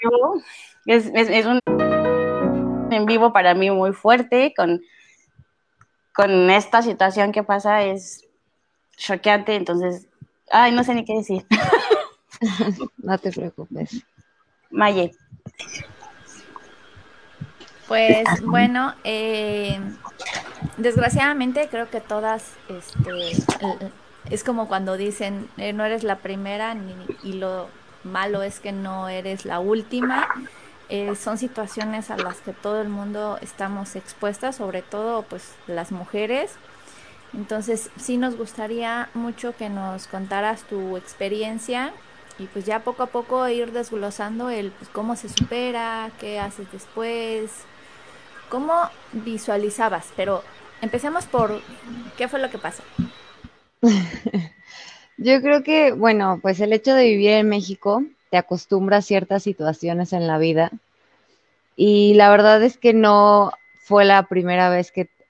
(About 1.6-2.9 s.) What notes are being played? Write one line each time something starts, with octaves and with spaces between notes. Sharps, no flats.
F#2 D#3 A3 B4
D#5
D#5
B4
B1 B2 F#3 C#4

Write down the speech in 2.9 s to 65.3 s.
en vivo para mí muy fuerte, con, con esta situación que pasa es choqueante, entonces, ay, no sé ni qué decir. no te preocupes. Maye. Pues bueno, eh, desgraciadamente creo que todas este, es como cuando dicen, eh, no eres la primera y lo malo es que no eres la última. Eh, son situaciones a las que todo el mundo estamos expuestas, sobre todo pues las mujeres. Entonces sí nos gustaría mucho que nos contaras tu experiencia y pues ya poco a poco ir desglosando el pues, cómo se supera, qué haces después, cómo visualizabas. Pero empecemos por qué fue lo que pasó. Yo creo que, bueno, pues el hecho de vivir en México te acostumbra a ciertas situaciones en la vida y la verdad es que no fue la primera vez que